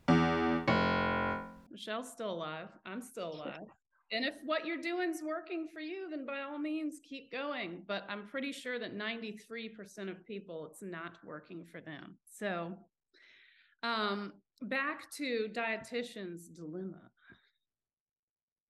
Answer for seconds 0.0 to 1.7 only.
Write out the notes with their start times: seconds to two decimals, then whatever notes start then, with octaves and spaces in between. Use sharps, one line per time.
0.08 E2
0.68 F1